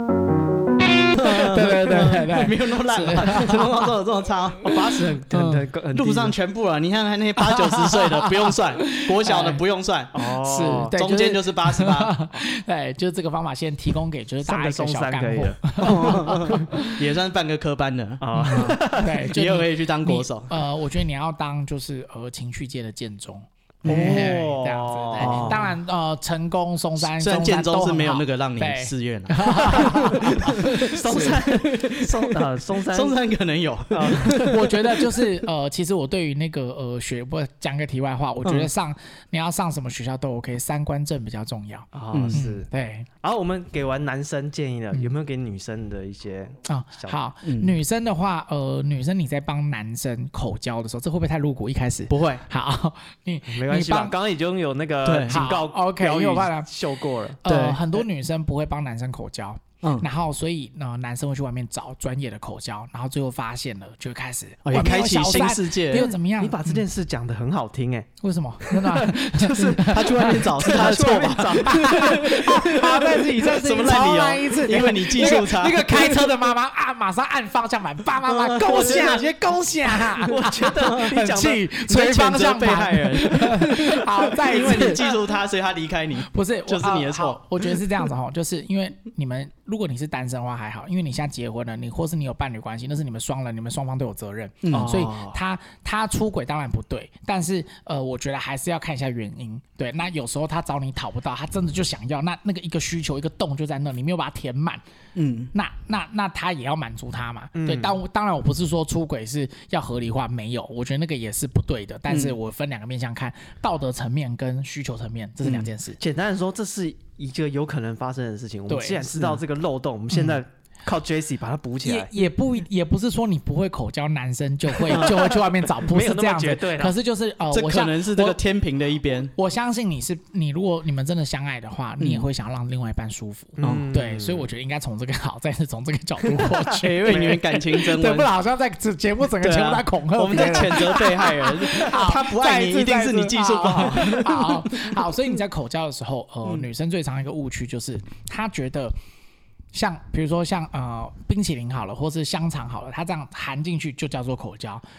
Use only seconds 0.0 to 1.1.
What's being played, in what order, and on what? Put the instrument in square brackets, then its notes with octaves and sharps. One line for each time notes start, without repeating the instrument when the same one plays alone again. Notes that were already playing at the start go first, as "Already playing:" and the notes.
Already playing: [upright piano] A#3
F#2
D#3
F#3
B3
[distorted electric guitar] F#4
[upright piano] B2 [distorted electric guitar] F4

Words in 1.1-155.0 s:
对对对对，没有那么烂，成功高中有这么差？八十很很很路上全部了，你看看那些八九十岁的不用算，国小的不用算，哦，是，中间就是八十八。对，就是这个方法先提供给就是大家一个小干货。也算是半个科班的啊，对， 以后可以去当国手。呃，我觉得你要当就是呃情绪界的建中。哦，这样子，当然，呃，成功松山，虽然建中是没有那个让你试验的，松山，松呃松山，松山可能有。我觉得就是呃，其实我对于那个呃学，不讲个题外话，我觉得上 你要上什么学校都 OK，三观正比较重要啊。是，对。然后我们给完男生建议了，有没有给女生的一些啊？好，女生的话，呃，女生你在帮男生口交的时候，这会不会太露骨？一开始不会。好，你。关系吧？刚刚已经有那个警告，OK，因为我怕秀过了。对，很多女生不会帮男生口交。嗯，然后所以呢，男生会去外面找专业的口交，然后最后发现了，就开始也开启新世界，又怎么样？你把这件事讲的很好听哎，为什么？真的就是他去外面找 是他的错吧？他在自己在自己重来一次，因为你技术差。那个开车的妈妈啊，马上按方向盘，爸妈妈恭喜啊，先恭喜啊！我觉得很气，捶方向盘。被害人。好，再因为你记住他，所以他离开你，不是就是你的错。我觉得是这样子哈，就是因为你们。如果你是单身的话还好，因为你现在结婚了，你或是你有伴侣关系，那是你们双人，你们双方都有责任，嗯，所以他他出轨当然不对，但是呃，我觉得还是要看一下原因，对，那有时候他找你讨不到，他真的就想要，那那个一个需求一个洞就在那里，你没有把它填满，嗯，那那那他也要满足他嘛，对，当当然我不是说出轨是要合理化，没有，我觉得那个也是不对的，但是我分两个面向看，道德层面跟需求层面，这是两件事，简单的说，这是。一个有可能发生的事情，我们既然知道这个漏洞，我们现在 靠 Jessie 把它补起来。也也不也不是说你不会口交，男生就会 就会去外面找，不是这样子。可是就是呃，这可能是这个天平的一边。我相信你是你，如果你们真的相爱的话，你也会想让另外一半舒服。嗯，对，所以我觉得应该从这个好，再是从这个角度过去， 因为你们感情真 的不好像在节目整个节目在恐吓我们在谴责被害人。他不爱你，一定是你技术不好。好好，所以你在口交的时候，呃，女生最常一个误区就是她觉得。像比如说像呃冰淇淋好了，或是香肠好了，它这样含进去就叫做口交。